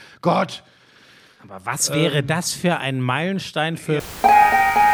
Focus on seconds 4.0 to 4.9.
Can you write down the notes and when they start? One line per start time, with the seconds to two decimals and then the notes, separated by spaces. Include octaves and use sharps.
4.24 G5
4.28 G#3 D#4 A#4 G#5
4.52 G5
4.76 G#5